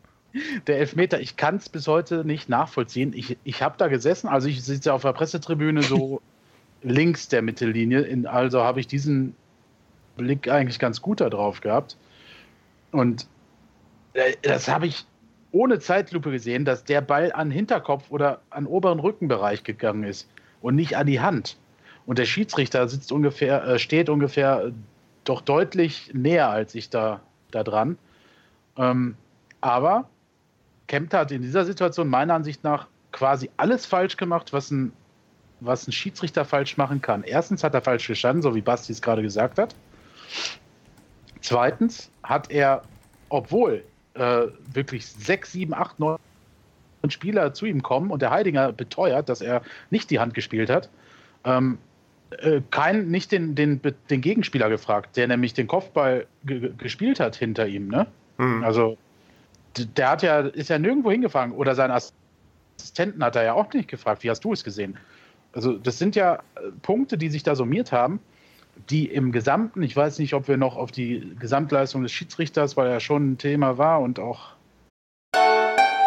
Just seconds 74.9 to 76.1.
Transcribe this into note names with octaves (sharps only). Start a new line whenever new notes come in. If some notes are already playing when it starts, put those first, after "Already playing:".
A3 D#4 F#4 A4 F#5
G5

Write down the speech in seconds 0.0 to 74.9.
Elfmeter, ich kann es bis heute nicht nachvollziehen. Ich, ich habe da gesessen, also ich sitze auf der Pressetribüne so links der Mittellinie, in, also habe ich diesen Blick eigentlich ganz gut da drauf gehabt. Und Äh, das habe ich ohne Zeitlupe gesehen, dass der Ball an Hinterkopf oder an oberen Rückenbereich gegangen ist und nicht an die Hand. Und der Schiedsrichter sitzt ungefähr, äh, steht ungefähr äh, doch deutlich näher als ich da, da dran. Ähm, aber Kempt hat in dieser Situation meiner Ansicht nach quasi alles falsch gemacht, was ein, was ein Schiedsrichter falsch machen kann. Erstens hat er falsch gestanden, so wie Basti es gerade gesagt hat. Zweitens hat er, obwohl äh, wirklich sechs, sieben, acht, neun Spieler zu ihm kommen und der Heidinger beteuert, dass er nicht die Hand gespielt hat, ähm, äh, kein, nicht den, den, den Gegenspieler gefragt, der nämlich den Kopfball gespielt hat hinter ihm. Ne? Mhm. Also der hat ja, ist ja nirgendwo hingefahren. Oder seinen Assistenten hat er ja auch nicht gefragt. Wie hast du es gesehen? Also, das sind ja äh, Punkte, die sich da summiert haben, die im Gesamten, ich weiß nicht, ob wir noch auf die Gesamtleistung des Schiedsrichters, weil er schon ein Thema war und auch